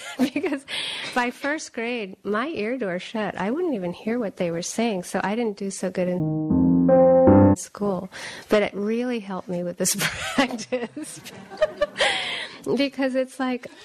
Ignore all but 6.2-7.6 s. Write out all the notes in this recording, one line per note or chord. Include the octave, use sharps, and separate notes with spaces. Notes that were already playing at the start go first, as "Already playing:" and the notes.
Already playing: D#3
F2
C4
G2